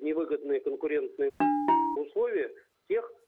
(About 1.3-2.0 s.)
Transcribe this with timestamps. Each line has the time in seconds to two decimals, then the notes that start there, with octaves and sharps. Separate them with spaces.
1.40 D4
1.68 E4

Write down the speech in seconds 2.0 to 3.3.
условия тех